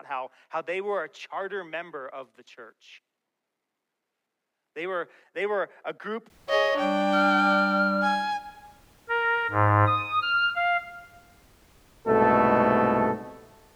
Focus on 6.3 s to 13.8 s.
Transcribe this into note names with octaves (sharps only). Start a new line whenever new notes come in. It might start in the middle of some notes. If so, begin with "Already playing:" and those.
G#4 C#5 D#5
G3 D4 G5
F6
G#5
A#4
G#2
D#6
F6
F5
C2 G#2 B2 A3 A4